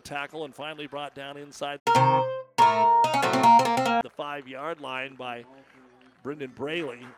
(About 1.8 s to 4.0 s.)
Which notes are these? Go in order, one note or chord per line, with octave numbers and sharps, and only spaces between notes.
A#4
C3 D#3 C5
A2 A3 A#4
D#4
C#4
A2 F#3 A3 C4
C4
A#3
C4
A#3
C4
A#3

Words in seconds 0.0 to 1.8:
a tackle, and finally brought down inside